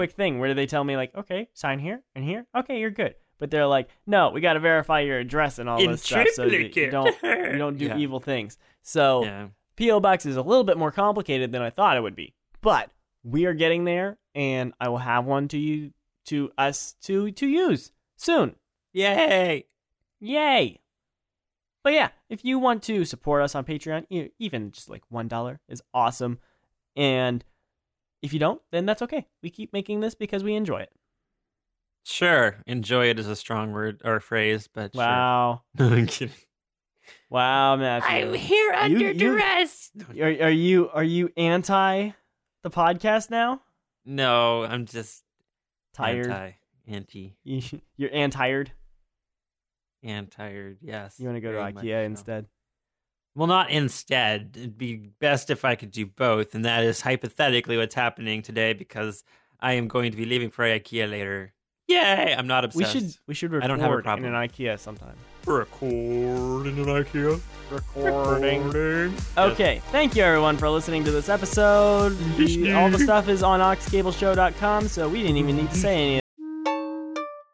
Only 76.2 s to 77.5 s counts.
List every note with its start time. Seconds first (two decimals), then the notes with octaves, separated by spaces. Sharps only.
76.38 D#4
76.66 C#5 A5
77.16 D5